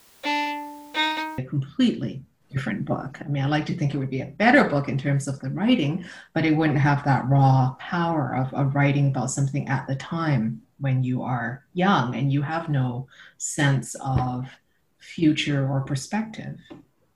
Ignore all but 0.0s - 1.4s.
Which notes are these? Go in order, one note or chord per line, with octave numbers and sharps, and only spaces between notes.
D4
D#4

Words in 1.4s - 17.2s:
a completely different book. I mean i like to think it would be a better book in terms of the writing but it wouldn't have that raw power of, of writing about something at the time when you are young and you have no sense of future or perspective.